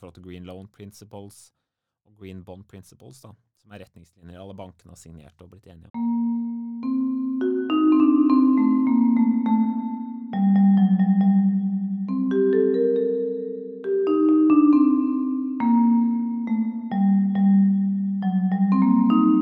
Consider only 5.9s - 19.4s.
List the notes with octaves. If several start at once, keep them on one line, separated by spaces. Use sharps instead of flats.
A#3
C4
F#4
D#4
C4
D4
C4
A3
A#3
A3
A3
G3
G3
F#3
G3
G3
C4
G4
A4
A#4
A4
G4
D#4
D#4
D4
C4
A#3
A3
G3
G3
F#3
G3
C4
A#3
D#4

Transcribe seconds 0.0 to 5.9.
forhold til Green Loan Principles og Green Bond Principles, da, som er retningslinjer alle bankene har signert og blitt enige